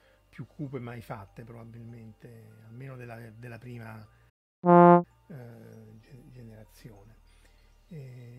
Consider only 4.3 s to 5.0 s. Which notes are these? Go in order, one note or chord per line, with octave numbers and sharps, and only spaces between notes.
F3